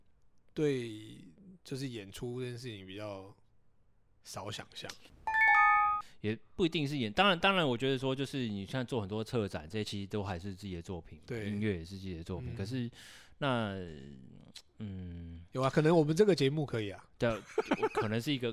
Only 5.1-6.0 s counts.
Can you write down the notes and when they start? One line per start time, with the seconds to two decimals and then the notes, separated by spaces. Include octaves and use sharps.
5.27 A5
5.34 A6
5.41 C#7
5.48 G#5
5.55 D#6